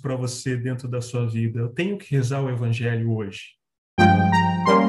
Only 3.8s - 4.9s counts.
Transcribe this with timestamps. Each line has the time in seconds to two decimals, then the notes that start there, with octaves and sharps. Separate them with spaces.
3.98 G2 F3 G#3 G5
4.32 A#5
4.65 G3 A#3 C#4 C6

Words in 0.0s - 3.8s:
para você dentro da sua vida. Eu tenho que rezar o evangelho hoje,